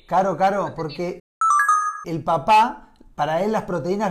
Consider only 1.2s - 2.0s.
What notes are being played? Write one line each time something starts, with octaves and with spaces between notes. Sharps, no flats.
E6
D6
G#6
D#6